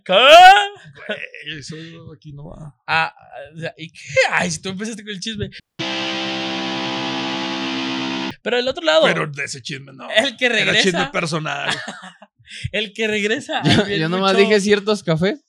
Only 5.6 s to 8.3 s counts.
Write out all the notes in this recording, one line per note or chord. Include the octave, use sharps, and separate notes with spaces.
C4 E4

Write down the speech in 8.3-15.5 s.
Pero del otro lado, Pero de ese chisme no. el que Era chisme regresa, personal. el que regresa. Yo, yo nomás mucho- dije ciertos cafés.